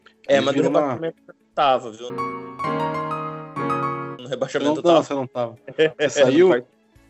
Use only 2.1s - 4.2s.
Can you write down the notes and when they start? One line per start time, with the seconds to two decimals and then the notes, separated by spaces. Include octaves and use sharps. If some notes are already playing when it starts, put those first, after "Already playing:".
Already playing: C3 F#3 A#3
2.18 C#6
2.59 C#6
2.64 D#3 A#3 C#4 C6
2.80 A#5
2.94 C6
3.11 D#6
3.56 C#3 F3 A#3 C#4 C#6
3.70 D#6
3.83 C#6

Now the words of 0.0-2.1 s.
É, mas no rebaixamento uma... eu tava, viu?